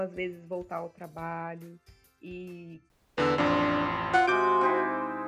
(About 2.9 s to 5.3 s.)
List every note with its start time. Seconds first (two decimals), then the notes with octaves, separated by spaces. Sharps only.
3.18 E2 D3 B4 E6
3.38 A1 F2 F3 D4
4.14 F4 F#5
4.27 C3 G#3 F#4 D6 G6 D7
4.61 C4 D#4 E4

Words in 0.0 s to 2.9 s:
às vezes, voltar ao trabalho, e,